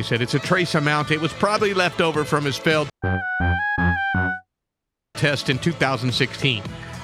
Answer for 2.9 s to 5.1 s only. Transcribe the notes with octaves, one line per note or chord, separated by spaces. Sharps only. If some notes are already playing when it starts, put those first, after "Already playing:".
F#2 G5
F#5
F2 G5
G#5
F2 G#5
G5
F#2 F#5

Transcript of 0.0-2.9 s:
said. It's a trace amount. It was probably left over from his failed